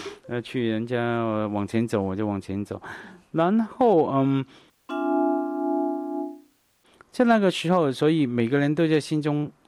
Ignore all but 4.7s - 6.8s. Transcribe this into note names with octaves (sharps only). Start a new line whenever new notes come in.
C4 D4 F4 E5 G#5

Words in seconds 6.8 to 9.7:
在那个时候，所以每个人都在心中